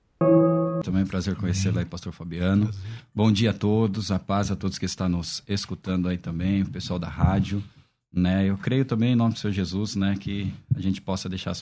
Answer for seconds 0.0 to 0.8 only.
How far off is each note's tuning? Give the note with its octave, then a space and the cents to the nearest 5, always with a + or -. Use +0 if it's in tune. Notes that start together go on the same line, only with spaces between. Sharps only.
E3 +0 C#5 -20 D#6 +0